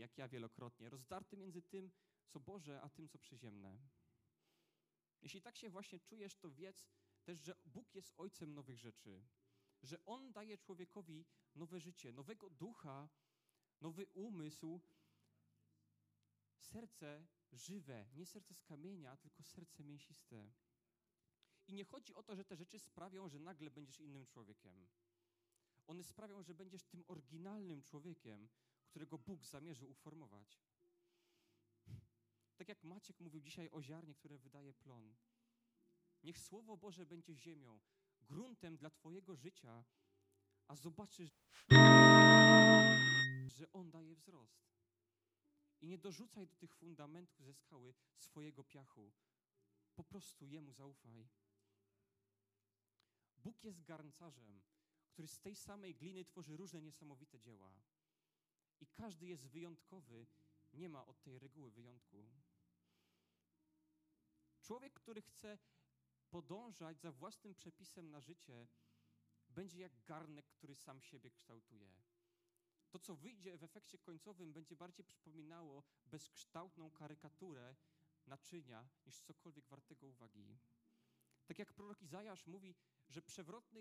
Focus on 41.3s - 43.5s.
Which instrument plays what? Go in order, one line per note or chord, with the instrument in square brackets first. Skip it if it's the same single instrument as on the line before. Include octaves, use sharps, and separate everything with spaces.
[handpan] C3 [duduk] A3 [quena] D#4 [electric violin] A#6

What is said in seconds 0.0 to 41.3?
jak ja wielokrotnie, rozdarty między tym, co Boże, a tym, co przyziemne. Jeśli tak się właśnie czujesz, to wiedz też, że Bóg jest Ojcem nowych rzeczy, że On daje człowiekowi nowe życie, nowego ducha, nowy umysł, serce żywe, nie serce z kamienia, tylko serce mięsiste. I nie chodzi o to, że te rzeczy sprawią, że nagle będziesz innym człowiekiem. One sprawią, że będziesz tym oryginalnym człowiekiem, którego Bóg zamierzył uformować. Tak jak Maciek mówił dzisiaj o ziarnie, które wydaje plon. Niech Słowo Boże będzie ziemią, gruntem dla Twojego życia, a zobaczysz,